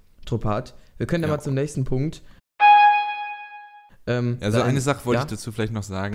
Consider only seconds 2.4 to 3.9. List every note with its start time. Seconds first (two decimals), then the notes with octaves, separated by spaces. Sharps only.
2.60 G#5